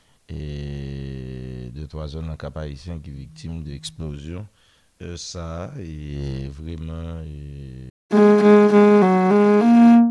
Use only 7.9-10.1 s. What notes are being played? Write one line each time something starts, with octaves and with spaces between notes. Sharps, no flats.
G#3
G#3
G#3
F#3
G#3
A#3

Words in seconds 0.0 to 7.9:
et de trois zones non capaïtien qui sont victime d'explosions, euh, ça et vraiment